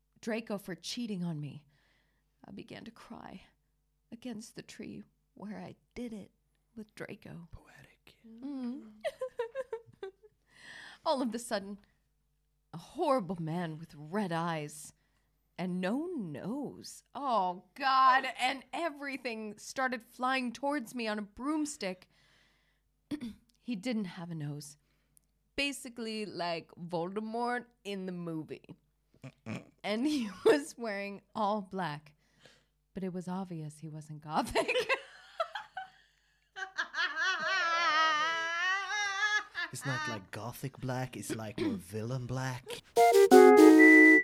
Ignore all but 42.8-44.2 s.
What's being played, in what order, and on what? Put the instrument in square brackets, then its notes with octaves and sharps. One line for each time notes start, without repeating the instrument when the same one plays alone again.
[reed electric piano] A#4 [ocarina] F5
[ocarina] G4
[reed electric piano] C4 F#5 [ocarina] F#4 [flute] G#4
[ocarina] D#4 [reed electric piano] F#4 A4
[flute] B6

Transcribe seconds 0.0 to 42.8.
Draco for cheating on me. I began to cry against the tree where I did it with Draco. Poetic. Mm. All of a sudden, a horrible man with red eyes and no nose. Oh, God. And everything started flying towards me on a broomstick. he didn't have a nose. Basically, like Voldemort in the movie. and he was wearing all black. But it was obvious he wasn't gothic. It's not like gothic black, it's like more villain black.